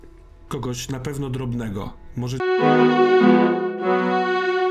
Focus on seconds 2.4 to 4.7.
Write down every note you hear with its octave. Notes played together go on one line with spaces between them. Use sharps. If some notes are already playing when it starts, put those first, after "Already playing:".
Already playing: F#4
D#3 G#3 B3
F3 G#3 B3
F#3 B3 F#4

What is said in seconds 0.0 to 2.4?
Kogoś na pewno drobnego, może